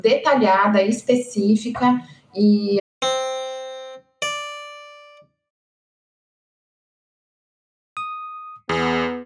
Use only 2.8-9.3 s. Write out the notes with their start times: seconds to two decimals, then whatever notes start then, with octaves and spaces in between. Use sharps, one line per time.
3.02 C4
4.22 D5
7.97 D#6
8.69 E2 B3 G#4